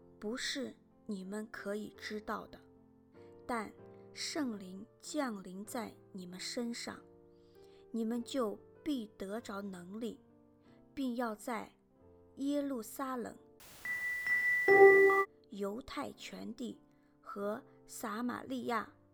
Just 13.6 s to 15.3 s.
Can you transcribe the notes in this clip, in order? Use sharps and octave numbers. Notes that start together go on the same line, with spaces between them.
B6
B6
G4 B6
D6